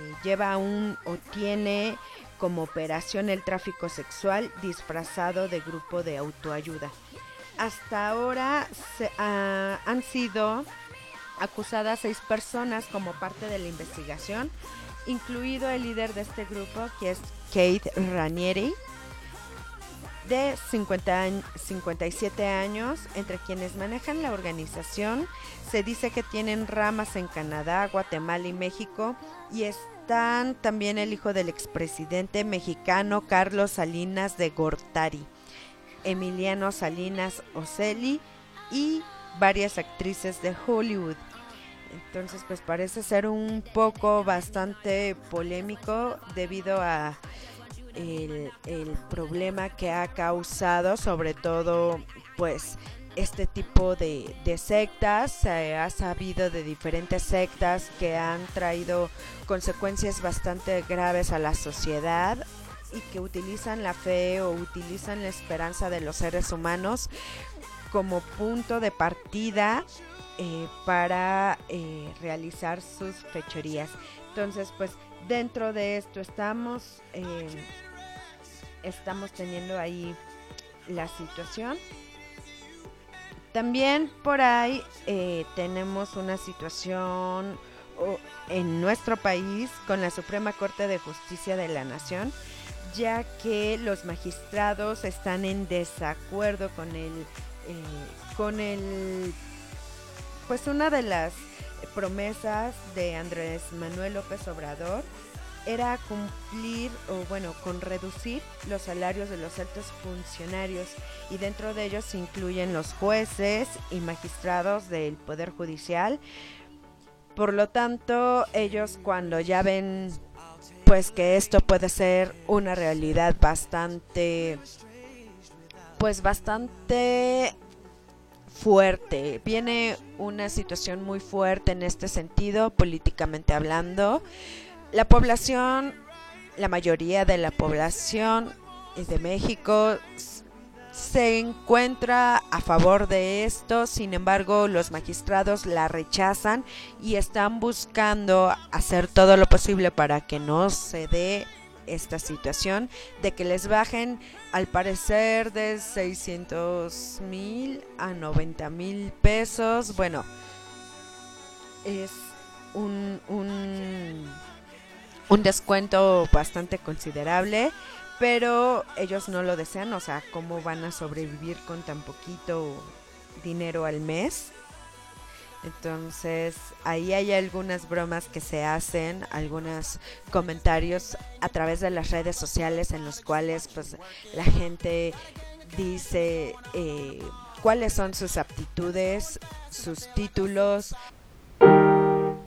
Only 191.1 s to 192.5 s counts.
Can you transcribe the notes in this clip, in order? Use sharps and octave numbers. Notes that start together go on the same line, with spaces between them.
D#3 G3 G4 A#4